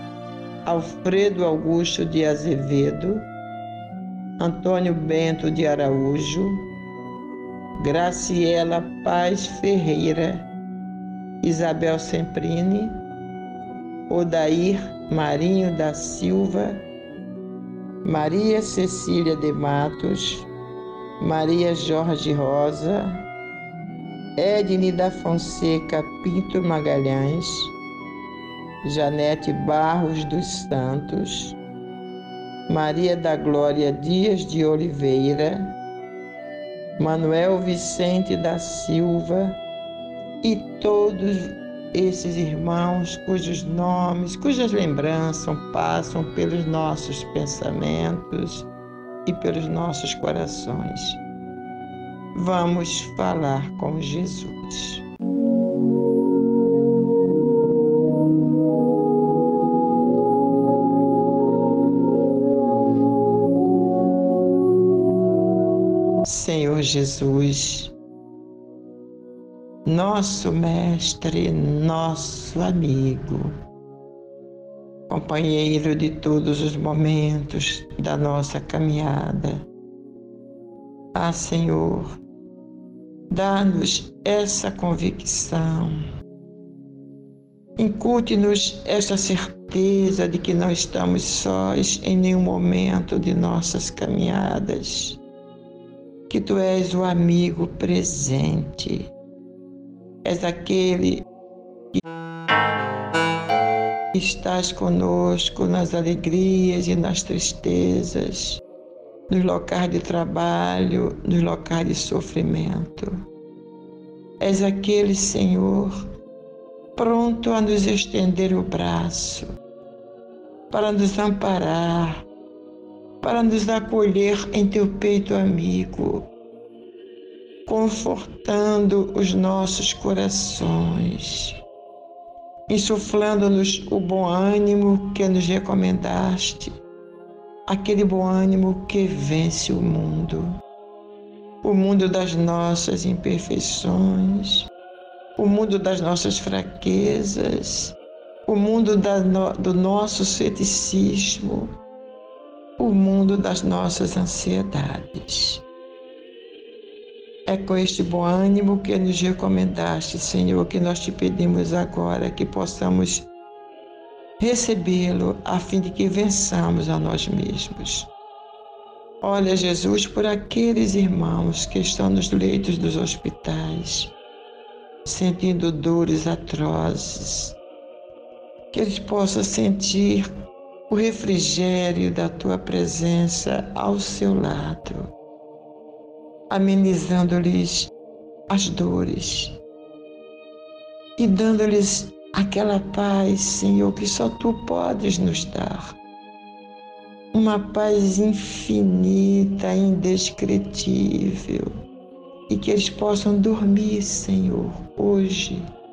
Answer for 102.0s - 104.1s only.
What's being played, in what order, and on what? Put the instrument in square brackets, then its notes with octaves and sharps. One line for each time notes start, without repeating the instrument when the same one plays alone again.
[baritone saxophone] E3
[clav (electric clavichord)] G#2 A3 C4 [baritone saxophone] D#3
[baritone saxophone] C3
E3
[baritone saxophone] A2 [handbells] F5 G5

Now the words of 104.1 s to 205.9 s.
estás conosco nas alegrias e nas tristezas, nos locais de trabalho, nos locais de sofrimento. És aquele, Senhor, pronto a nos estender o braço, para nos amparar, para nos acolher em teu peito amigo, confortando os nossos corações insuflando-nos o bom ânimo que nos recomendaste, aquele bom ânimo que vence o mundo, o mundo das nossas imperfeições, o mundo das nossas fraquezas, o mundo no, do nosso ceticismo, o mundo das nossas ansiedades. É com este bom ânimo que nos recomendaste, Senhor, que nós te pedimos agora que possamos recebê-lo a fim de que vençamos a nós mesmos. Olha, Jesus, por aqueles irmãos que estão nos leitos dos hospitais, sentindo dores atrozes, que eles possam sentir o refrigério da tua presença ao seu lado amenizando-lhes as dores e dando-lhes aquela paz, Senhor, que só tu podes nos dar. Uma paz infinita, indescritível, e que eles possam dormir, Senhor, hoje,